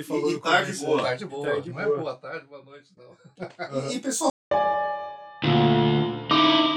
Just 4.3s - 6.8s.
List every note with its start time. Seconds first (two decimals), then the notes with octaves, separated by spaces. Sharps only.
4.51 D5 G#5
5.43 D2 A#2
6.31 D#4 E4 D6